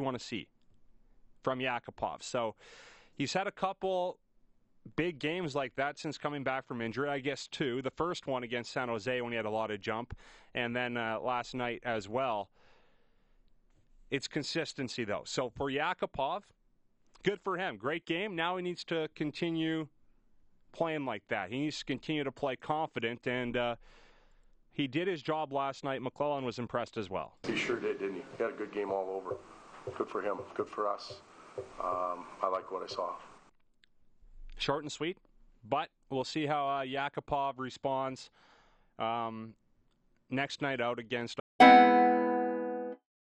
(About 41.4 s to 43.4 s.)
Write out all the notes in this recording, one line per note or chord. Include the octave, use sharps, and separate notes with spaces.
G#3 B3 C4 E4 F#5